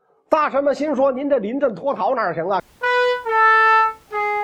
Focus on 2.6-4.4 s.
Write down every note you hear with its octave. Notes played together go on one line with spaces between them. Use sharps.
B4
A4
G#4